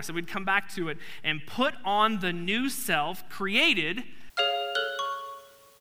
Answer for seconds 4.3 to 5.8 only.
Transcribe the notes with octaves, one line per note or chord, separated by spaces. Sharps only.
G#4 C#5 F5 F6
A4 C#5 F6 F#6 F#7 G7
C#6